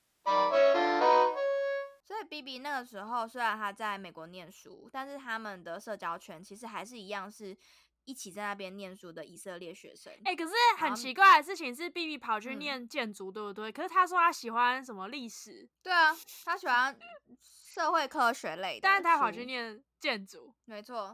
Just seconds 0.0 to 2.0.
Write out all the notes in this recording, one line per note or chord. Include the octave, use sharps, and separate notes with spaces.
D#3 D5 B5
C#4 C#5 E5
D3 F4
D#4 F#4 B4
C#5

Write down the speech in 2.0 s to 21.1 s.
所以 B B 那个时候虽然他在美国念书，但是他们的社交圈其实还是一样是。一起在那边念书的以色列学生，哎，可是很奇怪的事情是，B B 跑去念建筑，对不对？可是他说他喜欢什么历史，对啊，他喜欢社会科学类的，但是他跑去念建筑，没错。